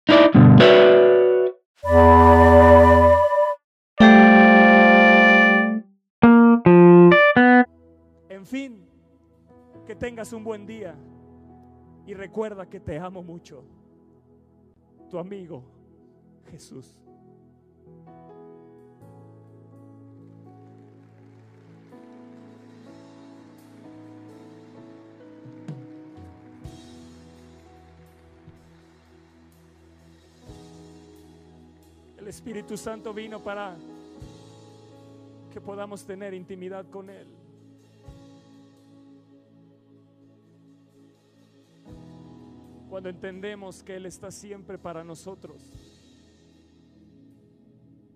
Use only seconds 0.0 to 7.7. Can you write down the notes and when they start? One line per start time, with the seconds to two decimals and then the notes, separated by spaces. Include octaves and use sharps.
0.09 D#4 E4 A4 D5
0.35 G2 B2 D3
0.60 F#4 B4 C#5 D5 E5
1.86 E2 D5 B5
4.00 F3 G3 A3 G4 D5 G5
6.23 A#3
6.66 F3
7.12 D5
7.37 B3